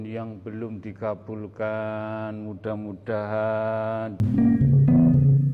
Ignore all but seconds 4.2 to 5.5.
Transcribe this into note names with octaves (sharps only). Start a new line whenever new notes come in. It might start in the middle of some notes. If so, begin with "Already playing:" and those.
Already playing: G#2 B2
A#3 C#4
C#3
E3 B3
C#3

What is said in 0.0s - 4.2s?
yang belum dikabulkan. Mudah-mudahan